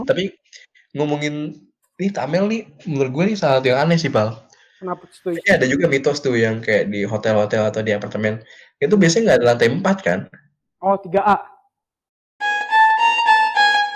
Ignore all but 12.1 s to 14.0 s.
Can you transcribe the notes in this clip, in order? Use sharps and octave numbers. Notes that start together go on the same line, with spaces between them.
G#5
A5
A#5
A5
G#5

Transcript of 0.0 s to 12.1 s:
tapi ngomongin nih Tamel nih menurut gue nih salah satu yang aneh sih pal Kenapa tuh? Ini ada juga mitos tuh yang kayak di hotel-hotel atau di apartemen itu biasanya nggak ada lantai 4 kan Oh 3A.